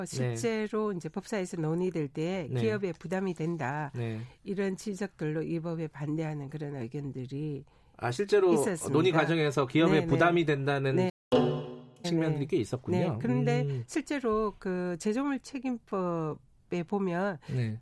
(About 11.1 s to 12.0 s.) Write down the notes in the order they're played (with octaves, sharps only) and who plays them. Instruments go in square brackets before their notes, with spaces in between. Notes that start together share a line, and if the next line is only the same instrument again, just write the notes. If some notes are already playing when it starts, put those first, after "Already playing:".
[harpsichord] B2 D3